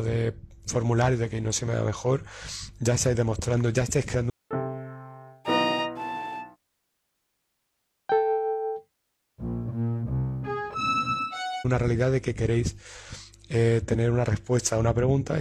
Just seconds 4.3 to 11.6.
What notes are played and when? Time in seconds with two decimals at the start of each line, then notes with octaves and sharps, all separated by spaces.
4.51 C3 A4
5.47 B1 E3 B3 D#5 A#5
5.98 A5
8.09 A4 G5
9.40 A#1
9.72 A#2
10.09 C2
10.46 G#4
10.77 E6
11.32 F#5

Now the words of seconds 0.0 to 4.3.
de formulario de que no se me da mejor, ya estáis demostrando, ya estáis creando